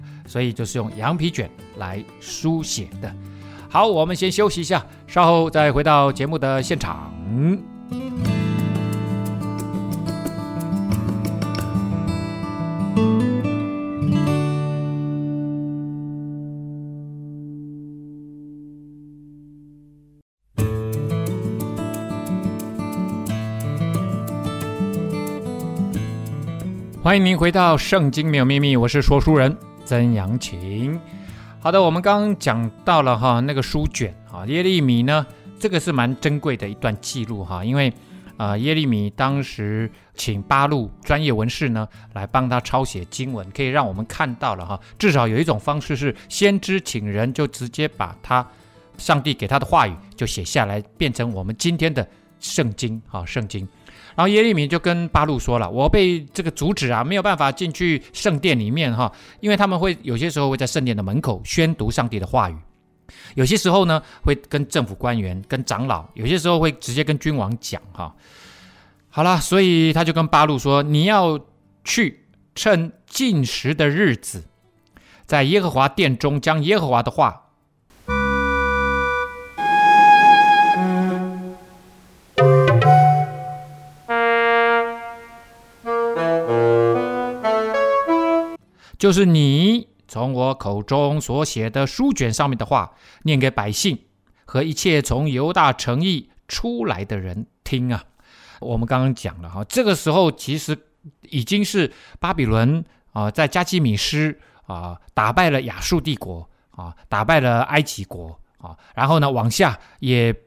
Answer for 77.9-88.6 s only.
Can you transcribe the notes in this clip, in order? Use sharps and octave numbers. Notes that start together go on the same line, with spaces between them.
C#2 B4 D6
G#5
F#3
C#3 G4 C5
A#2
D3 F#5
A#3
A#3
E3
A#2
B3
A3
C#5
E4